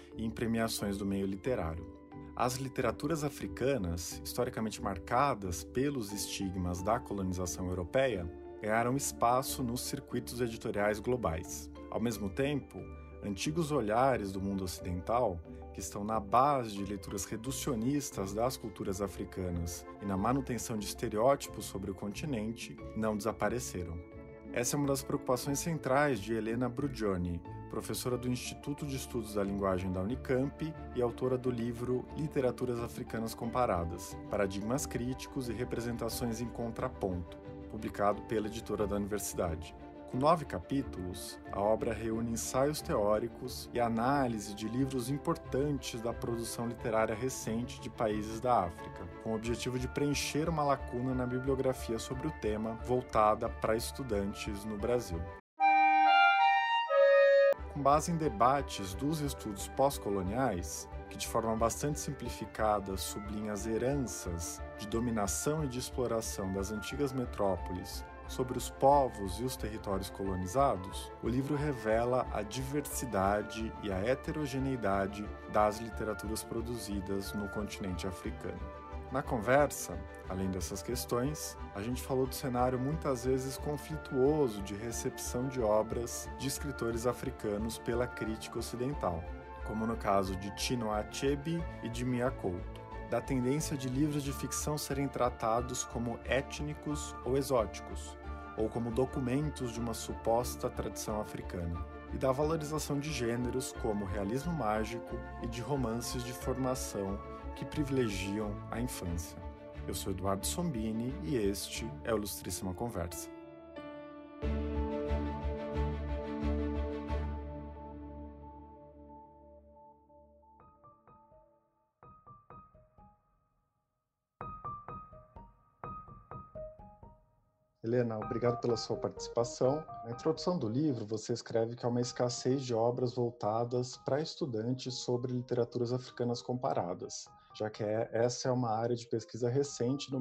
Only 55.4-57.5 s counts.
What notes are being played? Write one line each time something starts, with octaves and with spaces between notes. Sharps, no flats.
D#4 G5
F5
A#5
C#5 D#5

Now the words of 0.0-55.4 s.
e em premiações do meio literário. As literaturas africanas, historicamente marcadas pelos estigmas da colonização europeia, ganharam espaço nos circuitos editoriais globais. Ao mesmo tempo, antigos olhares do mundo ocidental, que estão na base de leituras reducionistas das culturas africanas e na manutenção de estereótipos sobre o continente, não desapareceram. Essa é uma das preocupações centrais de Helena Brugioni, professora do Instituto de Estudos da Linguagem da Unicamp e autora do livro Literaturas Africanas Comparadas: Paradigmas Críticos e Representações em Contraponto, publicado pela editora da universidade. Com nove capítulos, a obra reúne ensaios teóricos e análise de livros importantes da produção literária recente de países da África, com o objetivo de preencher uma lacuna na bibliografia sobre o tema voltada para estudantes no Brasil.